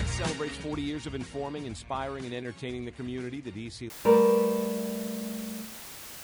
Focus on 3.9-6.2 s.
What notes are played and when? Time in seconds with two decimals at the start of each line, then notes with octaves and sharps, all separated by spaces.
4.05 G3 A3 A#4 B4